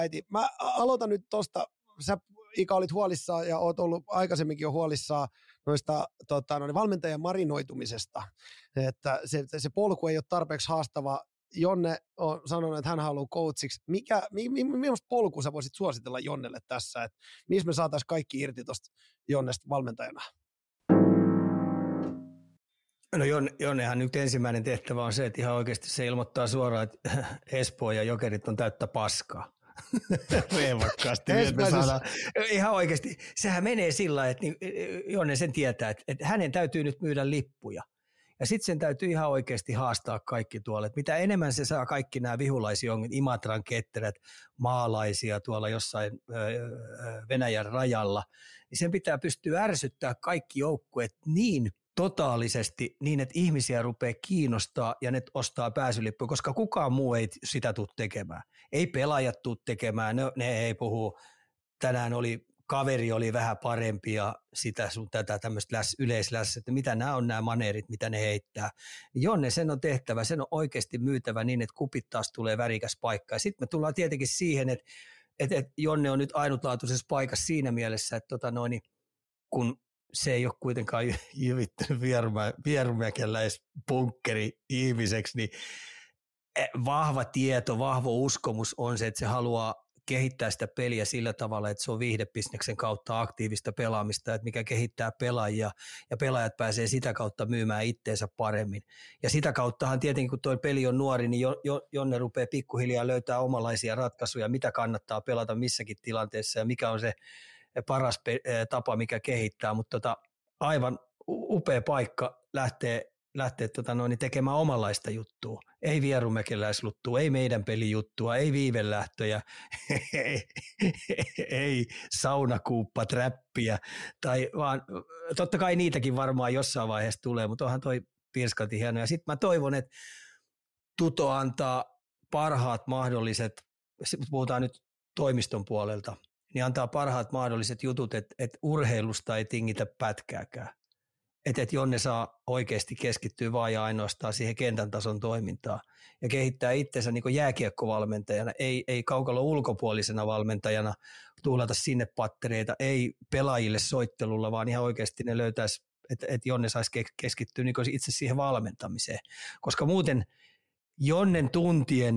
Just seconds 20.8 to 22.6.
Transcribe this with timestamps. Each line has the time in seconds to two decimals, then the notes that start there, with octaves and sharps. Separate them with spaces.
20.89 G#2 E3 F#3 G3 A3 C4